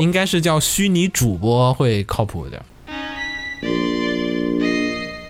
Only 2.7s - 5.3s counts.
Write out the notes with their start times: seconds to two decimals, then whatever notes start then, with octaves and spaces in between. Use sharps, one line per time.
2.87 C#4 D#4
3.18 B6
3.63 A#1 D5 C6
4.60 D#5 C7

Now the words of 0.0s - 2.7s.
应该是叫虚拟主播会靠谱一点。